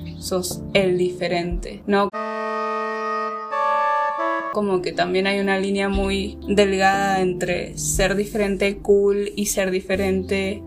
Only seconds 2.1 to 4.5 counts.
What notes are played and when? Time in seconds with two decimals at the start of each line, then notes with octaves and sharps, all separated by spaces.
2.13 A3 D#5
3.51 C#5 D5 A5
4.18 E4 C#5